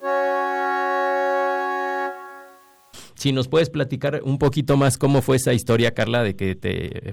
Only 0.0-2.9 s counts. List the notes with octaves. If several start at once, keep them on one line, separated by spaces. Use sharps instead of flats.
C#4 F#4 C#5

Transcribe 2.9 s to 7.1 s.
Si nos puedes platicar un poquito más cómo fue esa historia, Carla, de que te